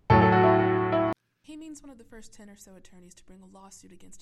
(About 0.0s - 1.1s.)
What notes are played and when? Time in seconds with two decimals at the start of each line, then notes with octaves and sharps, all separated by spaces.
0.10 A2 F#3 A4
0.21 A4
0.32 F#4
0.43 E4
0.59 F#4
0.92 E4